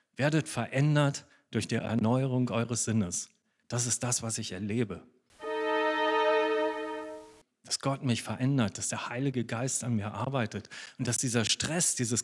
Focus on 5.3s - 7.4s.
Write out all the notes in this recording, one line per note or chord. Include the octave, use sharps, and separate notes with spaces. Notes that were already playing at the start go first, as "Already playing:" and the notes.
D#4 A4 D#5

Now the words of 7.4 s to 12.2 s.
Dass Gott mich verändert, dass der Heilige Geist an mir arbeitet und dass dieser Stress, dieses